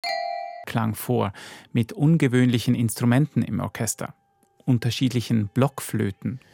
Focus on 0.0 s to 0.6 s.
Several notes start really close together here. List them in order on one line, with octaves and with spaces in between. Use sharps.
F5 G5 E5